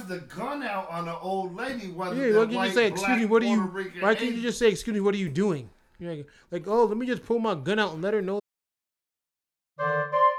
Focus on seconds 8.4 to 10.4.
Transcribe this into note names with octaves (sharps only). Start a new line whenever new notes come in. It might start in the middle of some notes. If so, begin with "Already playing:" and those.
D3 D#3 C5 D5
C5 D5 C6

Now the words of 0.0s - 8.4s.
the gun out on an old lady? Whether Yeah, they're why can't you say, excuse me, what are you? Puerto Why can't you just say, excuse me, what are you doing? You're like, like, oh, let me just pull my gun out and let her know